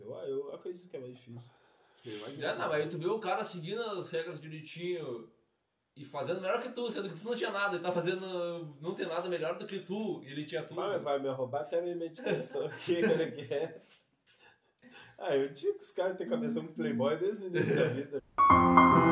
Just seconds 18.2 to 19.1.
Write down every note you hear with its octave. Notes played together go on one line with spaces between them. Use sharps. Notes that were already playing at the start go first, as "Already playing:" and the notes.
C#6
F2 C6
C6
C3 E3